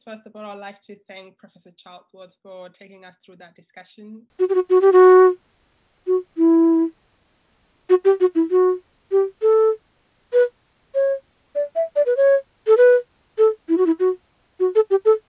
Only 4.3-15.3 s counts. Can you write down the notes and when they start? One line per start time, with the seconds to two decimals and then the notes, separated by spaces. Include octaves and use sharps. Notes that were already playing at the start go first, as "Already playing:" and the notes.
4.39 F#4
4.49 G4
4.55 F#4
4.70 F#4
4.81 G4
4.92 F#4
6.07 F#4
6.37 E4
7.90 F#4
8.05 G4
8.20 F#4
8.35 E4
8.51 F#4
9.12 G4
9.42 A4
10.33 B4
10.95 C#5
11.55 D5
11.76 E5
11.96 D5
12.06 B4
12.17 C#5
12.67 A4
12.77 B4
13.38 A4
13.69 E4
13.78 F#4
13.86 E4
14.00 F#4
14.60 F#4
14.75 A4
14.90 G4
15.05 A4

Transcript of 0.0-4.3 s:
First of all, I'd like to thank Professor Charlesworth for taking us through that discussion